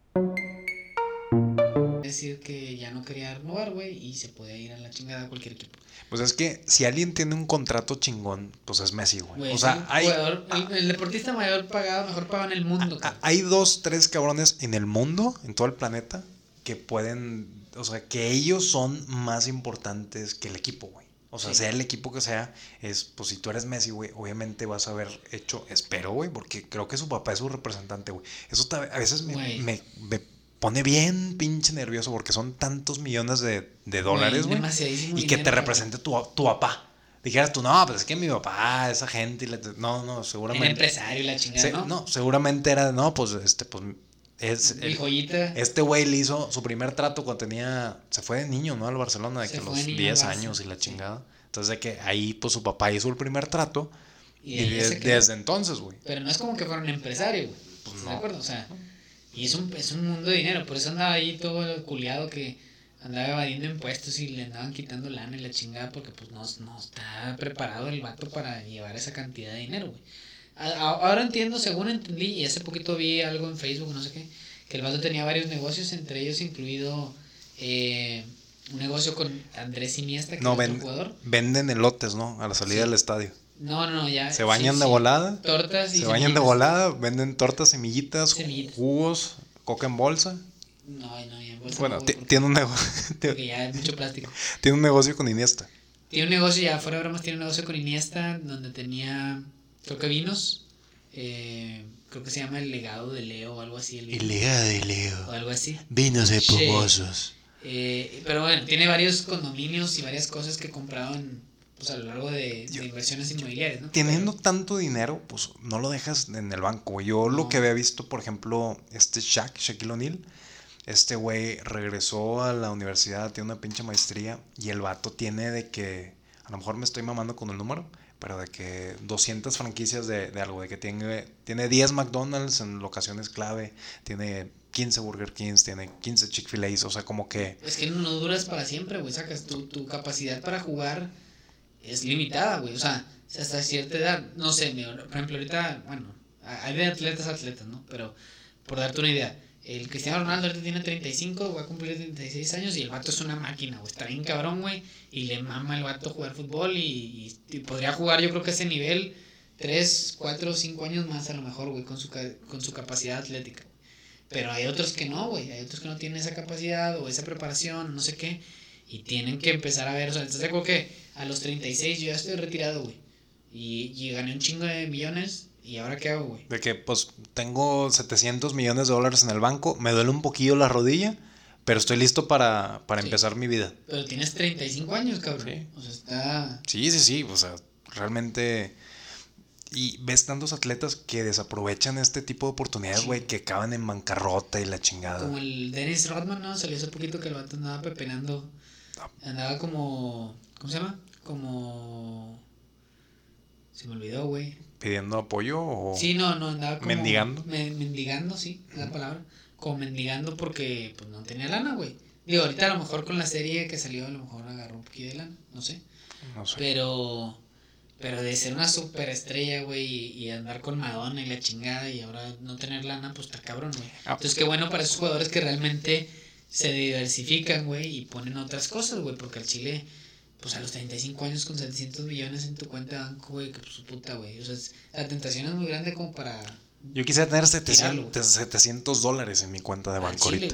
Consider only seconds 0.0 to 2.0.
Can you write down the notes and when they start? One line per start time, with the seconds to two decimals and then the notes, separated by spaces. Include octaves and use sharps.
0.16 F#3
0.37 C7
0.68 C#7
0.97 A#4
1.32 A#2
1.58 D5
1.76 D3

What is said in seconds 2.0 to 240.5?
decir que ya no quería renovar, güey, y se podía ir a la chingada a cualquier equipo. Pues es que si alguien tiene un contrato chingón, pues es Messi, güey. O sea, hay, jugador- el, el deportista mayor pagado, mejor pagado en el mundo, hay dos, tres cabrones en el mundo, en todo el planeta, que pueden, o sea, que ellos son más importantes que el equipo, güey. O sea, Sí. sea el equipo que sea, es, pues si tú eres Messi, güey, obviamente vas a haber hecho, espero, güey, porque creo que su papá es su representante, güey. Eso a veces me, Güey. me- me pone bien pinche nervioso porque son tantos millones de, de dólares, güey. Y que te represente tu, tu papá. Dijeras tú, no, pues es que mi papá, esa gente, no, no, seguramente. empresario y la chingada, Se- ¿no? no, seguramente era, no, pues este, pues es. Mi el- joyita. este güey le hizo su primer trato cuando tenía. Se fue de niño, ¿no? Al Barcelona, de Se que los de niño 10 al Barça, años y la chingada. Entonces, de que ahí, pues su papá hizo el primer trato. Y, de- desde entonces, güey. Pero no es como que fuera un empresario, güey. Pues ¿Estás no. de acuerdo? O sea, y es un, es un mundo de dinero. Por eso andaba ahí todo culiado que andaba evadiendo impuestos y le andaban quitando lana y la chingada porque pues no, no está preparado el vato para llevar esa cantidad de dinero, güey. Ahora entiendo, según entendí, y hace poquito vi algo en Facebook, no sé qué, que el vato tenía varios negocios, entre ellos incluido eh, un negocio con Andrés Iniesta, que No, es otro ven- jugador. venden elotes, ¿no? A la salida Sí. del estadio. No, no, ya. Se bañan sí, de sí. volada. Tortas y Se bañan de volada, venden tortas, semillitas, Semillitas. jugos, coca en bolsa. No, no, ya en bolsa Bueno, no, tiene un negocio. porque ya es mucho plástico. tiene un negocio con Iniesta. Tiene un negocio, ya fuera de bromas, tiene un negocio con Iniesta donde tenía, creo que vinos. eh, creo que se llama El Legado de Leo o algo así. El vino, de o Leo. algo así. Vinos espumosos. Eh, pero bueno, tiene varios condominios y varias cosas que compraron pues, a lo largo de, de inversiones inmobiliarias, ¿no? Teniendo tanto dinero, pues no lo dejas en el banco. Yo lo que había visto, por ejemplo, este Shaq, Shaquille O'Neal, este güey regresó a la universidad, tiene una pinche maestría y el vato tiene de que, a lo mejor me estoy mamando con el número, pero de que 200 franquicias de, de algo, de que tiene, tiene 10 McDonald's en locaciones clave, tiene 15 Burger Kings, tiene 15 Chick-fil-A's, o sea, como que... Es que no duras para siempre, güey. Sacas tu, tu capacidad para jugar es limitada, güey. O sea, hasta cierta edad, no sé, por ejemplo, ahorita, bueno, hay de atletas a atletas, ¿no? Pero por darte una idea, el Cristiano Ronaldo ahorita tiene 35, va a cumplir 36 años y el vato es una máquina, güey. Está bien cabrón, güey. Y le mama el vato jugar fútbol y, podría jugar, yo creo que a ese nivel, 3, 4, 5 años más a lo mejor, güey, con su, con su capacidad atlética. Pero hay otros que no, güey. Hay otros que no tienen esa capacidad o esa preparación, no sé qué. Y tienen que empezar a ver. O sea, ¿estás de acuerdo que a los 36 yo ya estoy retirado, güey? Y, y gané un chingo de millones. ¿Y ahora qué hago, güey? De que pues tengo 700 millones de dólares en el banco, me duele un poquillo la rodilla, pero estoy listo para, para Sí. empezar mi vida. Pero tienes 35 años, cabrón. Sí. O sea, está. Sí, sí, sí, o sea, realmente... Y ves tantos atletas que desaprovechan este tipo de oportunidades, Sí. güey, que acaban en bancarrota y la chingada. Como el Dennis Rodman, ¿no? Salió hace poquito que el vato andaba pepenando. Andaba como. ¿Cómo se llama? Como. Se me olvidó, güey. Pidiendo apoyo o... Sí, no, no, andaba como... ¿Mendigando? me- mendigando, sí, es la palabra. Como mendigando porque pues no tenía lana, güey. Digo, ahorita a lo mejor con la serie que salió, a lo mejor agarró un poquito de lana, no sé. No sé. Pero... Pero de ser una superestrella, güey, y, y andar con Madonna y la chingada y ahora no tener lana, pues está cabrón, güey. Ah. Entonces, qué bueno para esos jugadores que realmente se diversifican, güey, y ponen otras cosas, güey, porque al Chile, pues a los 35 años con 700 millones en tu cuenta de banco, güey, que pues su puta, güey. O sea, es- la tentación es muy grande como para Yo quisiera tener Tirarlo, 700, 700 dólares en mi cuenta de banco Chile, ahorita.